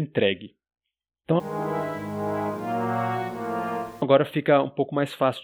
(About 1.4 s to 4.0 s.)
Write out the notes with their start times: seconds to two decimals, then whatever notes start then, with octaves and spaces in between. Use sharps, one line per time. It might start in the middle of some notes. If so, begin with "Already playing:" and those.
Already playing: G2 D#3 G#3
1.52 E4
1.84 G#2 D#3 G#3
2.17 E4
2.49 A#2 F#3 A#3 F4
2.82 F#4
3.14 A2 F3 A#3
3.46 F4